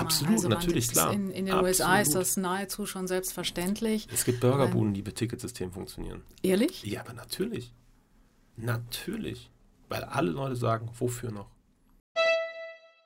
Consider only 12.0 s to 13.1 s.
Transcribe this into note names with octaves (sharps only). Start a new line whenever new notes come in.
E5